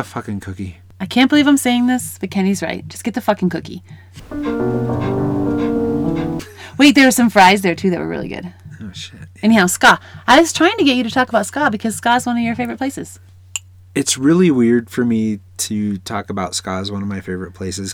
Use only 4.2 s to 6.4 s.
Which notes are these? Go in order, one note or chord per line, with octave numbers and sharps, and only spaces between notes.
D4
A#3
B2
B2
G1
G3
D3
D3
A#3
A#3
F#2
D3
E3
B3